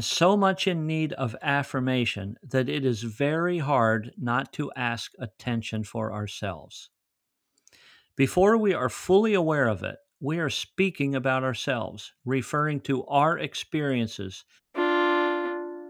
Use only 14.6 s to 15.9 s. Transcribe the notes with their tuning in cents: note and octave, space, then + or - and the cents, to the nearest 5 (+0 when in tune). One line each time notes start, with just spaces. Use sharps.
D4 +0 F4 +0